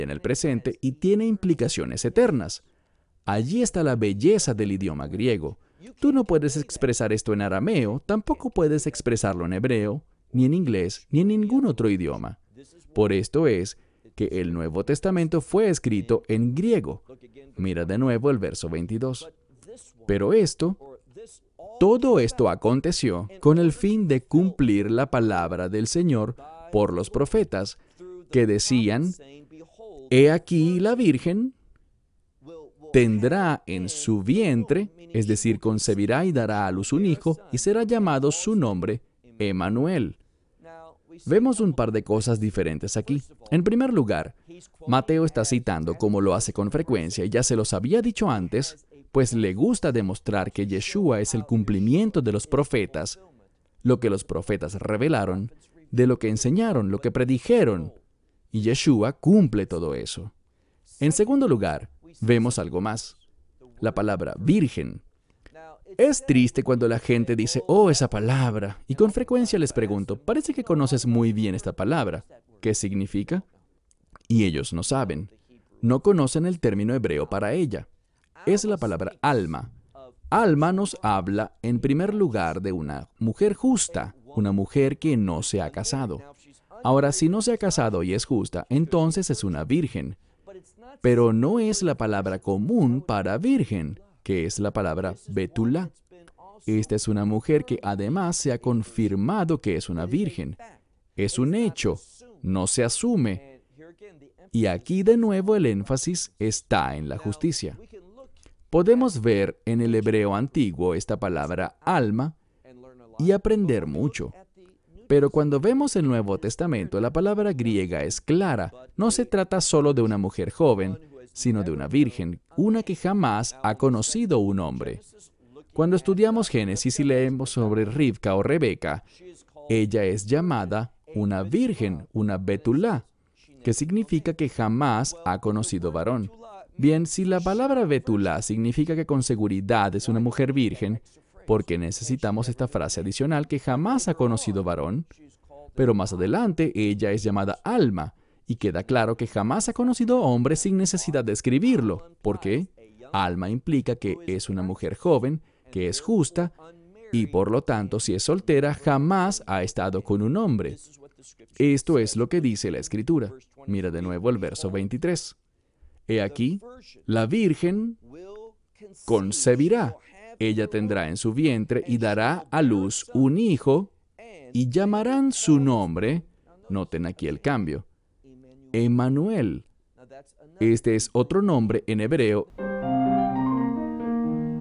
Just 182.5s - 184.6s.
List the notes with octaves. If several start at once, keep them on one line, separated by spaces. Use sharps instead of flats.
G3 C5
C3 F5
F5
G3
F5
G5
C3
A#5
C6
A#3
A#5
D#4
A#3
D#3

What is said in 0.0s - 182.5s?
en el presente y tiene implicaciones eternas. Allí está la belleza del idioma griego. Tú no puedes expresar esto en arameo, tampoco puedes expresarlo en hebreo, ni en inglés, ni en ningún otro idioma. Por esto es que el Nuevo Testamento fue escrito en griego. Mira de nuevo el verso 22. Pero esto, todo esto aconteció con el fin de cumplir la palabra del Señor por los profetas, que decían, He aquí la Virgen tendrá en su vientre, es decir, concebirá y dará a luz un hijo, y será llamado su nombre Emanuel. Vemos un par de cosas diferentes aquí. En primer lugar, Mateo está citando, como lo hace con frecuencia, y ya se los había dicho antes, pues le gusta demostrar que Yeshua es el cumplimiento de los profetas, lo que los profetas revelaron, de lo que enseñaron, lo que predijeron, y Yeshua cumple todo eso. En segundo lugar, vemos algo más, la palabra virgen. Es triste cuando la gente dice, oh, esa palabra, y con frecuencia les pregunto, parece que conoces muy bien esta palabra. ¿Qué significa? Y ellos no saben. No conocen el término hebreo para ella. Es la palabra alma. Alma nos habla, en primer lugar, de una mujer justa, una mujer que no se ha casado. Ahora, si no se ha casado y es justa, entonces es una virgen. Pero no es la palabra común para virgen que es la palabra Betula. Esta es una mujer que además se ha confirmado que es una virgen. Es un hecho, no se asume. Y aquí de nuevo el énfasis está en la justicia. Podemos ver en el hebreo antiguo esta palabra alma y aprender mucho. Pero cuando vemos el Nuevo Testamento, la palabra griega es clara. No se trata solo de una mujer joven, sino de una virgen, una que jamás ha conocido un hombre. Cuando estudiamos Génesis y leemos sobre Rivka o Rebeca, ella es llamada una virgen, una betulá, que significa que jamás ha conocido varón. Bien, si la palabra betulá significa que con seguridad es una mujer virgen, porque necesitamos esta frase adicional que jamás ha conocido varón, pero más adelante ella es llamada alma, y queda claro que jamás ha conocido hombre sin necesidad de escribirlo, porque alma implica que es una mujer joven, que es justa, y por lo tanto, si es soltera, jamás ha estado con un hombre. Esto es lo que dice la Escritura. Mira de nuevo el verso 23. He aquí, la Virgen concebirá, ella tendrá en su vientre y dará a luz un hijo, y llamarán su nombre, noten aquí el cambio, Emanuel. Este es otro nombre en hebreo